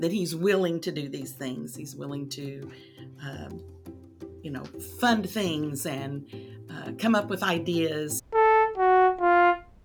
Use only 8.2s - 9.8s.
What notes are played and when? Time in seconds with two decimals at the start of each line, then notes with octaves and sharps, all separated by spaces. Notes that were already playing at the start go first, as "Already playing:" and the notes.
8.34 A4
8.78 F#4
9.20 F4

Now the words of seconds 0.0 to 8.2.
that he's willing to do these things. He's willing to, um, you know, fund things and uh, come up with ideas.